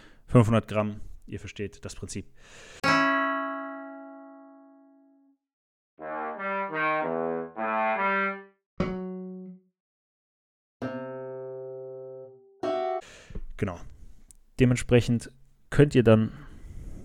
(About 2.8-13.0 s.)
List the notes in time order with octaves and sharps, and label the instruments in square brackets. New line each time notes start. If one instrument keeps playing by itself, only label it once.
[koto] C#4 E4
[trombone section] D#2
G3
D#3
E2
A2
G3
[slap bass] F#3
[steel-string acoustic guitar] C3
F#4 G4 E5